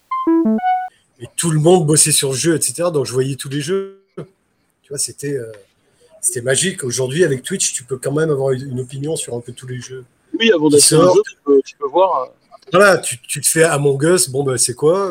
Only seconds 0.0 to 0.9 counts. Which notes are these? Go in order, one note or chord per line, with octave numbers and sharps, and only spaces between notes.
C6
E4
A3
F#5